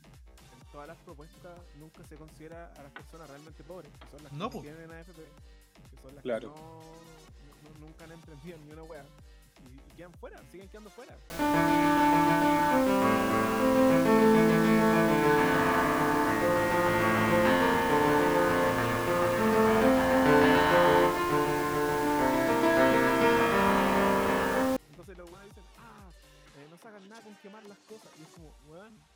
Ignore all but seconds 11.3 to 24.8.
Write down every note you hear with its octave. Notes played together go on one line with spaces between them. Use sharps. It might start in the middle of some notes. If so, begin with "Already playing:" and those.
Already playing: E3
D4
E3
D4
D4
D4
E3
E3
D4
D4
C4
G3
A2
A2
A2
A2
C4
C4
E3
A3
A3
E3
E3
A3
A3
E3
D3
D3
F2
G1
G1
D3
D3
D3
A1
F3
A1
F3
A1
A2
A1
F3
F2
A#3
F2
D3
D3
F3
F3
F2
A#2
A#2
A#2
F3
A#2
A3
A3
C2
C4
F2
C4
D3
F2
F2
F3
D3
F4
F4
D3
D3
F4
D3
D3
D4
C3
E4
A#3
E4
C3
A#3
E4
A#3
G1
G3
F2
G1
G3
G1
F2
F2
C4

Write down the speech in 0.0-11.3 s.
Todas las propuestas nunca se considera a las personas realmente pobres, que son las No, que tienen AFP, que son las Claro. que no, nunca han emprendido ni una wea. Y, y quedan fuera, siguen quedando fuera.